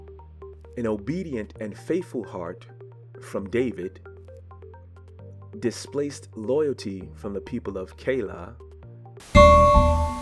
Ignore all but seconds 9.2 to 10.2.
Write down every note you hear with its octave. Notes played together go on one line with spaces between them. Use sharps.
D#1 D4 C#6 C7
D#2 B3 A5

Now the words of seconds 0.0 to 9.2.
an obedient and faithful heart from David, displaced loyalty from the people of Keilah,